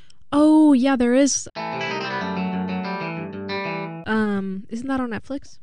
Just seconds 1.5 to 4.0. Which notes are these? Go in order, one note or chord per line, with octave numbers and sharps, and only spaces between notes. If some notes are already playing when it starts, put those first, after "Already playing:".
E3 A3
C3
E4
C2 D#4
G3 C4
B3
F#2 A3
F#3
F#2
F#3
G3
E3
G2
G2
G3
E3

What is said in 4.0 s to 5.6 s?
Um, isn't that on Netflix?